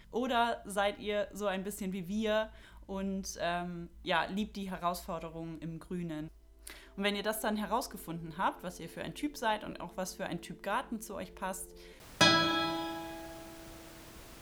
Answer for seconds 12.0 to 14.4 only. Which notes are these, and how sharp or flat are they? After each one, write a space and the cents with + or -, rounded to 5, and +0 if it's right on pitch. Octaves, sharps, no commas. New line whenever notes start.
E4 +0 G#5 +0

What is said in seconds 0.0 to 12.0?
Oder seid ihr so ein bisschen wie wir und ähm, ja, liebt die Herausforderungen im Grünen? Und wenn ihr das dann herausgefunden habt, was ihr für ein Typ seid und auch was für ein Typ Garten zu euch passt,